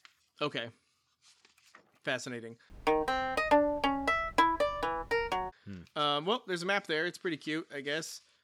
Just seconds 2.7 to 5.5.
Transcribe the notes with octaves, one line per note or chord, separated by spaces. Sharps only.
D#3
C4
D#5
D4
C#4
E5
E4
D5
E3
A#4
F#3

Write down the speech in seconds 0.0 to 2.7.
okay, fascinating.